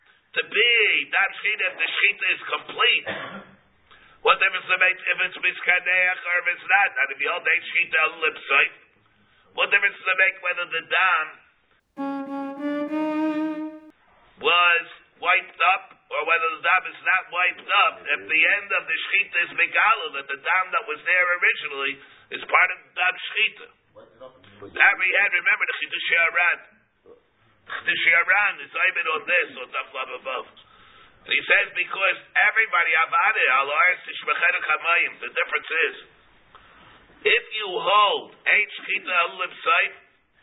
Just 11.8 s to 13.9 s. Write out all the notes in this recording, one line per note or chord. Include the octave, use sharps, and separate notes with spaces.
C#4
C#4
D4
D#4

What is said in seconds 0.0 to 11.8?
to be dam shechita, if the shechita is complete. What difference does it make if it's miskaneach or if it's not? And if you hold eight shita lipsite, what difference does it make whether the dam